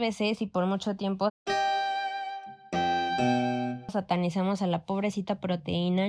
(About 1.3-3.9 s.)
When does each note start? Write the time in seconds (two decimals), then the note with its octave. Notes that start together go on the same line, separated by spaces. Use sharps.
1.47 G4 D#5 G5
2.73 F2 G5
3.19 B2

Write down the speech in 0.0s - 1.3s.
veces y por mucho tiempo